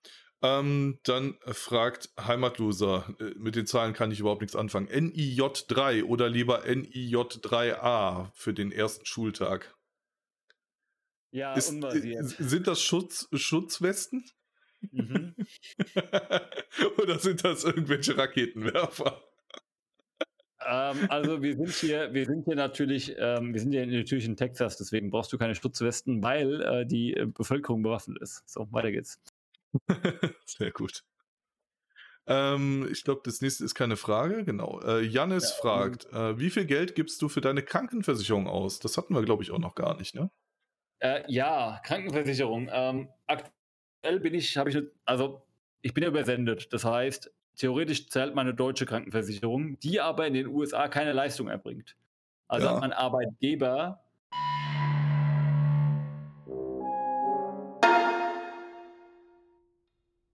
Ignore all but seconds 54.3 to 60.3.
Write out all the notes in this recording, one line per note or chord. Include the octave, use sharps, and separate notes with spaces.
D2 B5
C2
C4 G#5
C#3 G3
F4 F5 A#5